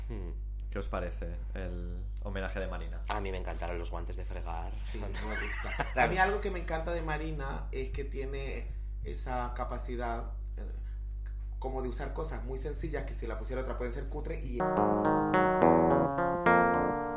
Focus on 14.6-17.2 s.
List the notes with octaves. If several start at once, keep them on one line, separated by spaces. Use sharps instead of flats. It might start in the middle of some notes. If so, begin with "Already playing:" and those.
Already playing: D#3 F#3
G#2
D#3
F#3
E2
C#3
F3
F2 A#3
D3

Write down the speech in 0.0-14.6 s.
Hmm. ¿Qué os parece el homenaje de Marina? A mí me encantaron los guantes de fregar. Sí, no me gusta. A mí algo que me encanta de Marina es que tiene esa capacidad como de usar cosas muy sencillas que si la pusiera otra pueden ser cutre y